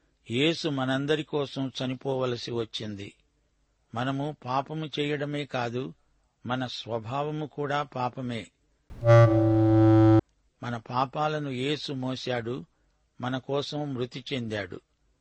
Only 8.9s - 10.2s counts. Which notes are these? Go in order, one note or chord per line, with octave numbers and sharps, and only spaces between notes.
A#2
A2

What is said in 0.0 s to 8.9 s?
యేసు మనందరి కోసం చనిపోవలసి వచ్చింది. మనము పాపము చేయడమే కాదు మన స్వభావము కూడా పాపమే.